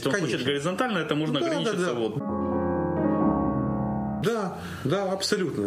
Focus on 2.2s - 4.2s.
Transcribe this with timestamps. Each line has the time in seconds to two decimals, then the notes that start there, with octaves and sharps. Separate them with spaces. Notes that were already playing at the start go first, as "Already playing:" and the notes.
Already playing: G#3 C#4
2.29 F2
2.52 F2
2.74 D#3
2.96 G#3 D#4
3.04 C#4
3.11 D#4
3.21 C#2
3.43 C3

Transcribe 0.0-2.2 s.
Если он Конечно. хочет горизонтально, это можно да, ограничиться да, да, вот.